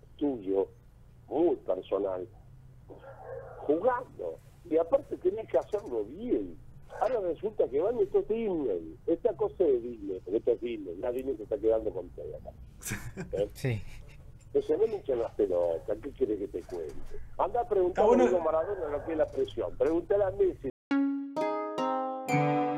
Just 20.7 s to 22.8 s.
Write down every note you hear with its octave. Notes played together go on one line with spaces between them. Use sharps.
C#4
D#4 G#4
C4 A#5
D3 B3 C6 C#7 D7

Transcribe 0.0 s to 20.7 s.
tuyo, muy personal, jugando. Y aparte tenés que hacerlo bien. Ahora resulta que van estos Disney, esta cosa de Disney, porque esto es Disney, la Disney se está quedando con todo acá. ¿Eh? Sí. Que se me hinchan las pelotas, ¿qué quiere que te cuente? Anda a preguntar bueno- a Diego Maradona lo que es la presión, pregúntale a Messi